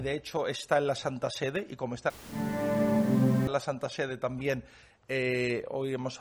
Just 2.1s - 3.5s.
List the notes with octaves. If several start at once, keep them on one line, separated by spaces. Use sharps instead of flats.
A2 D3 G3 D4
C3 C4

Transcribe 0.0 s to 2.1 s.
de hecho está en la Santa Sede y como está